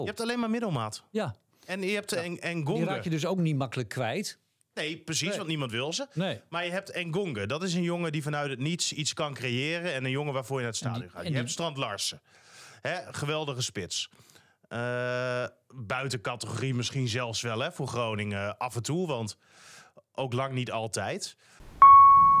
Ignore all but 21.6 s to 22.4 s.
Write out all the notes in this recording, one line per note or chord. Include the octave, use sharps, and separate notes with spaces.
C#6